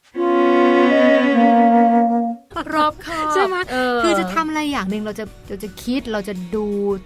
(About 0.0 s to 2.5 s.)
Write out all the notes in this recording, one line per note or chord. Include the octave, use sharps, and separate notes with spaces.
B3 C#4 F4
D#5
A#3